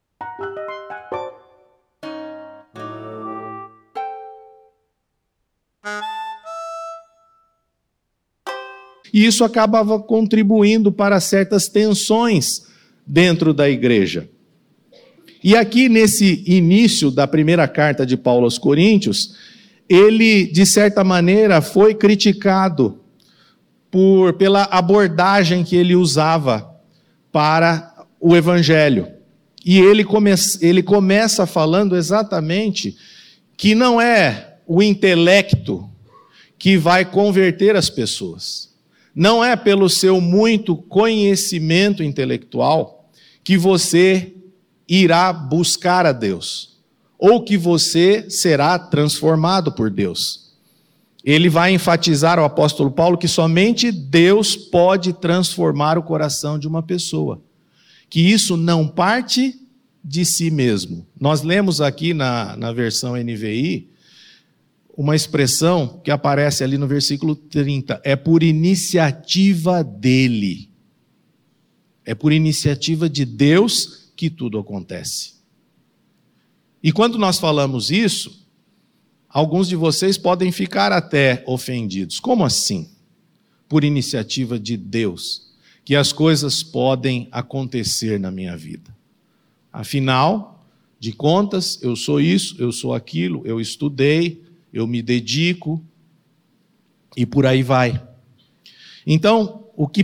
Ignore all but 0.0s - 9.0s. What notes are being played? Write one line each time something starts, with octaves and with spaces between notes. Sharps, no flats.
F#5 A#5
G4 E6 F#6
D#5
C6
F#5 G#5
F#4 C5 D5 A5 D6
G#2 C#4 D#4
A2 F#3 D#4 A4 D6
G4
A4 C5 G5
G#3
A5
E5
G4 C5